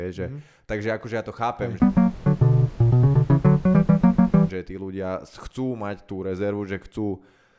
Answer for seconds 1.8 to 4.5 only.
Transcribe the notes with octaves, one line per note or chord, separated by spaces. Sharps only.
G3 B3
F#3 A#3
D3 F#3
B2 D3
A#2
B2
C#3
B2 D3
C#3 E3
D3 F#3
F#3
E3 G3
E3 G3
F#3 A#3
F#3 A#3
E3 G3